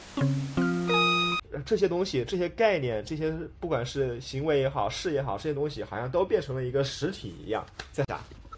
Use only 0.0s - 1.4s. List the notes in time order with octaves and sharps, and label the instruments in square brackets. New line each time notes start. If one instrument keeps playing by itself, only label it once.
[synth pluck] C#3 C4 C#4
[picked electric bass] F3 [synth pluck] C4 F6
[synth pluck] A#4 G#5 [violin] D#6